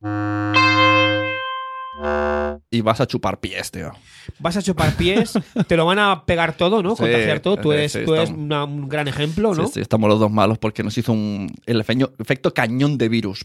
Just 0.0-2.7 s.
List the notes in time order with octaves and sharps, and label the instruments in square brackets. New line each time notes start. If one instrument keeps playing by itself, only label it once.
[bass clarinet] G#2
[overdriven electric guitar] C5
[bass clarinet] D2